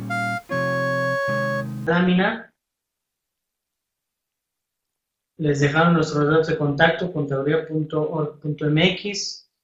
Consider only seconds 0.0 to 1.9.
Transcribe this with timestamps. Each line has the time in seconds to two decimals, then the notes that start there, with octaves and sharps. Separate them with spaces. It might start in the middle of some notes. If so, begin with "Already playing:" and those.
Already playing: A#2 G3 C#4
0.10 F5
0.49 C3 F3 C4 F4 C#5
1.28 C3 D#3 G#3